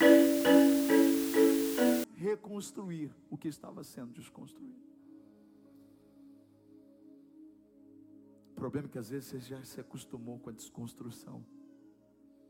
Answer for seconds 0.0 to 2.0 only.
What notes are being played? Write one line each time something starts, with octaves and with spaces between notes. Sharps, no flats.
C#4 E4 B4 D5
C#4 E4 B4 D5
C#4 E4 A4 C#5
C#4 E4 A4 C#5
B3 E4 B4 D5